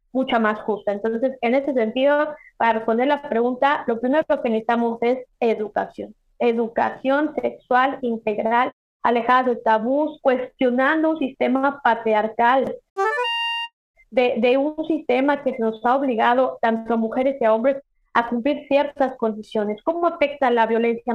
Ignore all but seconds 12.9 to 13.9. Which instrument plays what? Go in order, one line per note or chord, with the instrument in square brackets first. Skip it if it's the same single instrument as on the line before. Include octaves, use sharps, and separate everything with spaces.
[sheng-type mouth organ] G4
A4
D5
B4
A#5